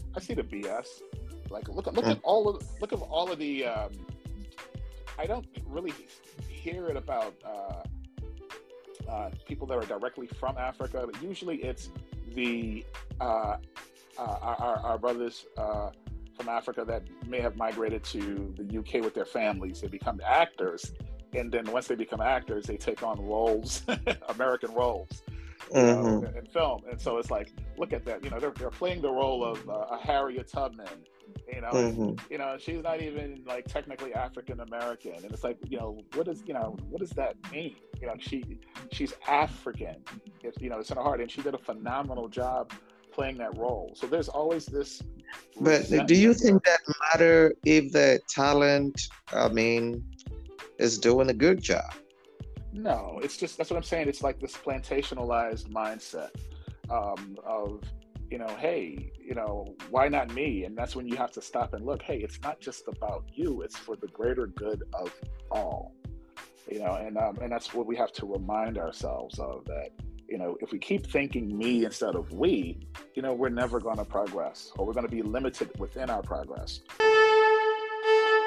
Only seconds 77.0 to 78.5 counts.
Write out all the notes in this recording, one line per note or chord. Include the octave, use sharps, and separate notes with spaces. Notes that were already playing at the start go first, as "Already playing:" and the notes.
Already playing: A4
A4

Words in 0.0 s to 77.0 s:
I, see the BS. Like, look, look at all of, look at all of the. Um, I don't really hear it about uh, uh, people that are directly from Africa, but usually it's the uh, uh, our, our, brothers uh, from Africa that may have migrated to the UK with their families. They become actors, and then once they become actors, they take on roles, American roles. Mm-hmm. Know, in film, and so it's like, look at that. You know, they're, they're playing the role of uh, a Harriet Tubman. You know, mm-hmm. you know, she's not even like technically African American, and it's like, you know, what does you know, what does that mean? You know, she she's African. It's you know, it's in her heart, and she did a phenomenal job playing that role. So there's always this. But do you think that matter if the talent, I mean, is doing a good job? No, it's just that's what I'm saying. It's like this plantationalized mindset um, of you know, hey, you know, why not me? And that's when you have to stop and look. Hey, it's not just about you; it's for the greater good of all. You know, and um, and that's what we have to remind ourselves of that you know, if we keep thinking me instead of we, you know, we're never going to progress or we're going to be limited within our progress.